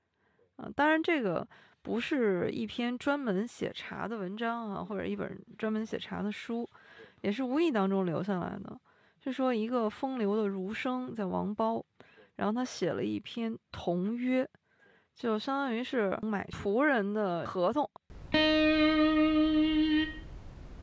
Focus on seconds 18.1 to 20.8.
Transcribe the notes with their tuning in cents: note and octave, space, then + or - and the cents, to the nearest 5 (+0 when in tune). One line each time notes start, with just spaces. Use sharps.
D#4 -10